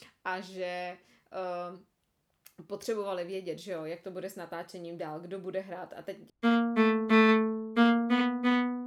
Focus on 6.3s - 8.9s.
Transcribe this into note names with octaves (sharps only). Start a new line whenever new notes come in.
A#3
A3
A3
A#3
B3
B3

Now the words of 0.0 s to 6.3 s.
a že uh, potřebovali vědět, že jo, jak to bude s natáčením dál, kdo bude hrát a teď